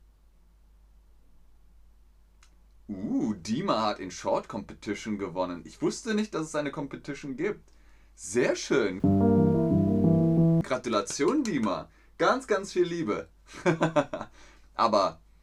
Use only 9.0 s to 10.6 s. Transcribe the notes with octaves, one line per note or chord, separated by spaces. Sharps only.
G2
A#3
E3
E4
G2
A#3
E3
E4
E3